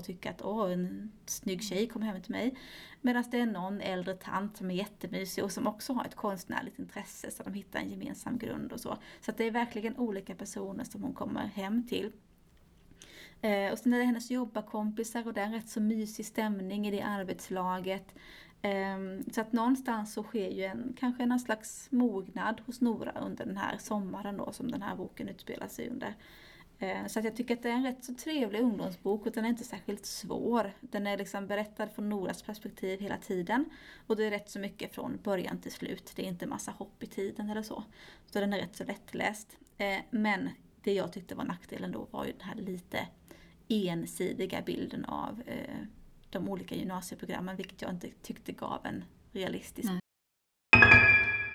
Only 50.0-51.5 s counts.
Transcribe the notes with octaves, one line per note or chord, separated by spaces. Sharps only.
D#7
G#6
D7